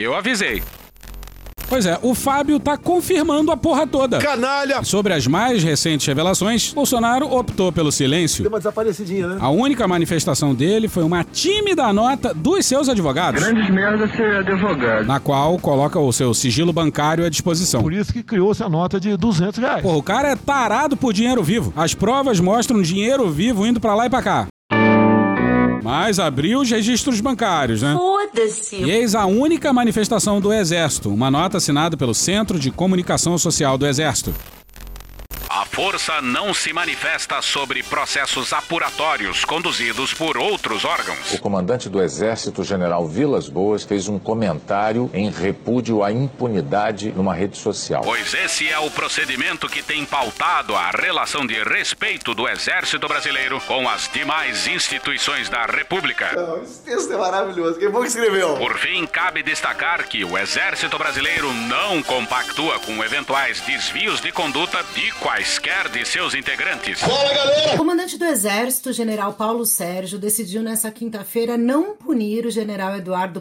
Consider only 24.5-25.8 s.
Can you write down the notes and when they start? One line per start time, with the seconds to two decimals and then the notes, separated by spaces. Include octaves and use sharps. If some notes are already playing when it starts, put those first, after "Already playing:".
24.72 A2 G3 D4 D5
25.37 B1 B3 F#4